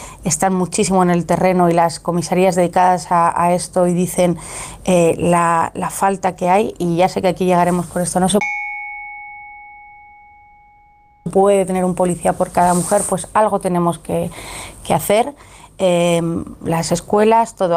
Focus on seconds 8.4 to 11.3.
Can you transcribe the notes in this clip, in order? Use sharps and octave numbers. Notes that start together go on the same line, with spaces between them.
G#5 C#7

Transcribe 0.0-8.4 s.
están muchísimo en el terreno y las comisarías dedicadas a, esto y dicen eh, la, falta que hay, y ya sé que aquí llegaremos con esto, no se